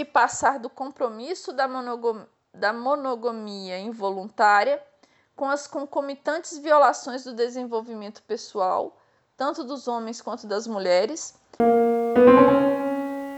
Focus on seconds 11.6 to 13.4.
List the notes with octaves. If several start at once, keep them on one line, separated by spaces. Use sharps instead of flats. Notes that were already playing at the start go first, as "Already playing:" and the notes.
Already playing: A#3
B3
C4
C#4
C#4